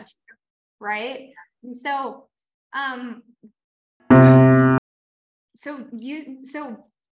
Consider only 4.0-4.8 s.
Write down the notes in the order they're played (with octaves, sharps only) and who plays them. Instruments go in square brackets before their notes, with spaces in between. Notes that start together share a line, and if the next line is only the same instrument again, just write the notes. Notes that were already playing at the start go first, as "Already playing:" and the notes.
[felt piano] C3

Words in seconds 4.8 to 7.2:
so you, so